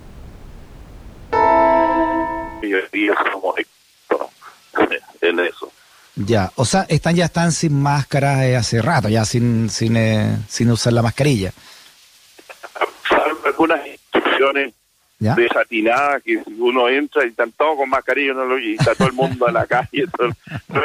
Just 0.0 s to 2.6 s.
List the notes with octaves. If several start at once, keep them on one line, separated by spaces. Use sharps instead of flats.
C4 E4 A4 A#5 B5